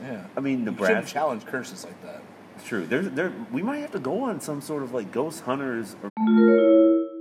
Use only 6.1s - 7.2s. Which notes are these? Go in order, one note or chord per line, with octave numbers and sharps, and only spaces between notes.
A3
F4
A#4
C#5
E4